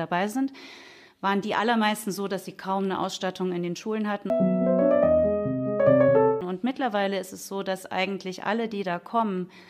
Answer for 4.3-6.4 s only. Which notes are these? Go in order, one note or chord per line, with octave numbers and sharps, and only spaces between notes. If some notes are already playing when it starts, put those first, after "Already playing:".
Already playing: B3 E5
F#3
B3
C5
D4 C#5
D5
E2 D#5
G#3
C3
G#3
C#5
C3 D5
C#5
C3
A4